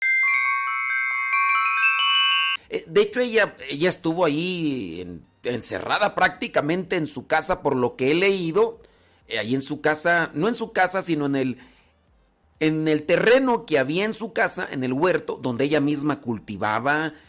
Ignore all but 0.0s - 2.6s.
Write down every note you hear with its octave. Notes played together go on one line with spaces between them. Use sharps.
G6 C7
C#6 D7
C#7
C#6
E6
G6
C#6
C#6 D7
D7
E6
D#7
G6
E7
C#6 F#7
F#7
C#6
F7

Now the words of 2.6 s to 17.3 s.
eh, De hecho, ella, ella estuvo ahí en- encerrada prácticamente en su casa, por lo que he leído, eh, ahí en su casa, no en su casa, sino en el, en el terreno que había en su casa, en el huerto, donde ella misma cultivaba,